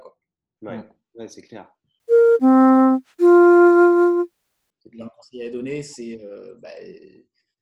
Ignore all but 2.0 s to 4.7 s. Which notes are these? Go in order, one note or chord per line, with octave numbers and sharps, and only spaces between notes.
A#4
C4
F4